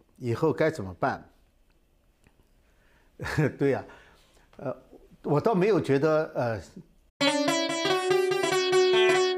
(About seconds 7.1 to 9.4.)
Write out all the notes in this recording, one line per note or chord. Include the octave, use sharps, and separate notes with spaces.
C#4
D4
E4
E4
G4
F#4
G4
G4
E4
F#4
F#4
A3
E4
F#4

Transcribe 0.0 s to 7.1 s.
以后该怎么办？对呀，呃，我倒没有觉得呃，